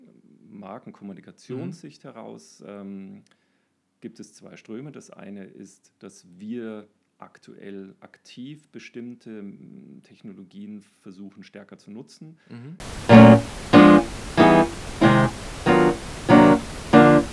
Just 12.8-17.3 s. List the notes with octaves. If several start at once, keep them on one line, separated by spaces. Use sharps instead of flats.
A#2 F#3 A3 C#4
F3 G#3 B3 D4
E3 G3 B3 D#4 G#4
C3 D#3 G#3 C4 E4
D#3 F#3 B3 D4 F4
C3 D#3 F#3 A#3 D4
D3 F3 A#3 D4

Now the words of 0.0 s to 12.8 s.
Markenkommunikationssicht mhm. heraus ähm, gibt es zwei Ströme. Das eine ist, dass wir aktuell aktiv bestimmte Technologien versuchen stärker zu nutzen. Mhm.